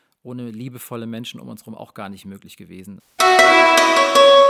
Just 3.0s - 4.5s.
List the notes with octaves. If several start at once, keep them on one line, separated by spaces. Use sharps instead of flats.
F#4 E5
E5
E4
D#5
C#5
C#5